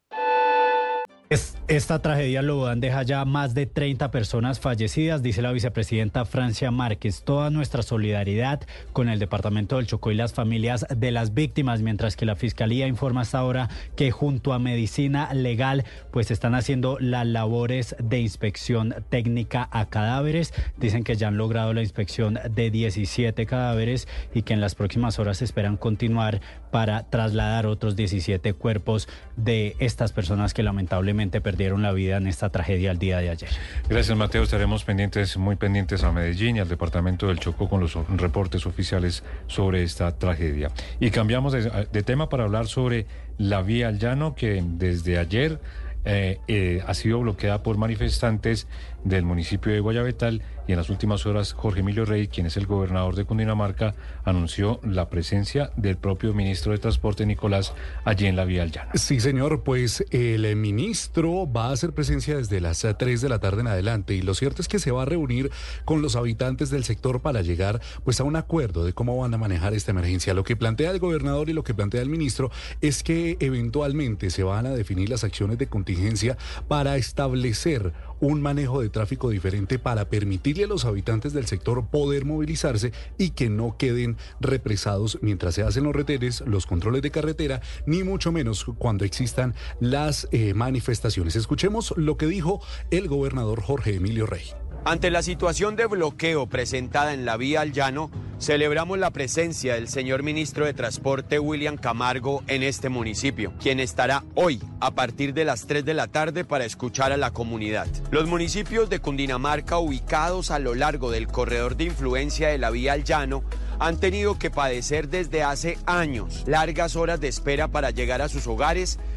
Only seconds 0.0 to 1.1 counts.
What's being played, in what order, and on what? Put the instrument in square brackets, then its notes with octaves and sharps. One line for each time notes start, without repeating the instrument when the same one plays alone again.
[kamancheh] B4 A5